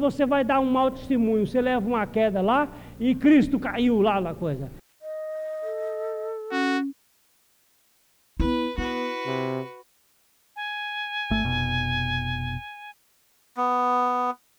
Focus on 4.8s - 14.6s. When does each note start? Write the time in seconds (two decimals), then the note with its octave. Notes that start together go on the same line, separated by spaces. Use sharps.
5.02 D#5
5.63 A4
6.51 C#4 F#4
8.40 B3 E4 B4
8.78 B3 E4 F#4 B4
9.27 C3
10.56 G#5
11.30 G#1 A3
11.44 F1 B2
13.57 B3